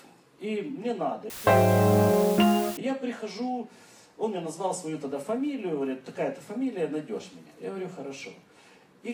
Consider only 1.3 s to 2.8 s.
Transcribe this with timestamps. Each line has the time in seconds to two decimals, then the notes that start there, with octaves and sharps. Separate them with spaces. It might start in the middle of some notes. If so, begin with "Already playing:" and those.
1.47 G#2 F#3 G#3 C5 E5 G5
2.38 G#3 F4 F7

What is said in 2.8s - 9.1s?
Я прихожу, он мне назвал свою тогда фамилию, говорит, такая-то фамилия, найдешь меня. Я говорю, хорошо. И